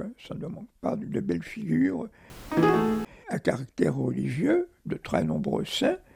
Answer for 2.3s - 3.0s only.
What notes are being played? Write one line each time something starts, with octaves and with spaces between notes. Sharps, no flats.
D#4
E3
G#4
F#4
A3